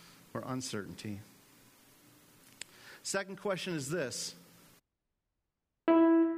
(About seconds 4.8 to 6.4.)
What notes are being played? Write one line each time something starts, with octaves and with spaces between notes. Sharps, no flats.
E4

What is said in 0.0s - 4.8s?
or uncertainty? Second question is this